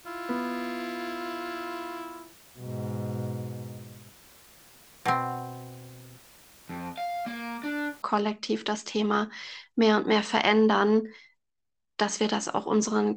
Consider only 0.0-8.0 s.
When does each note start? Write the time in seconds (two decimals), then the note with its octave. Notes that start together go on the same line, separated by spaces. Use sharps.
0.06 E4 F4
0.29 B3
2.59 G#2 B2
5.05 B2 C4
6.69 F2
6.98 F5
7.26 A#3
7.64 D4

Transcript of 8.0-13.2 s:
kollektiv das Thema mehr und mehr verändern, dass wir das auch unseren